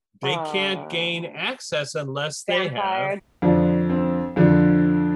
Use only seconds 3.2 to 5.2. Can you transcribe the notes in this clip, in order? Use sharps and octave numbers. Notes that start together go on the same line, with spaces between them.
F2 D3 F3 D4
C4
F2 D3 F3 D4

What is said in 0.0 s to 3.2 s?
they can't gain access unless they have.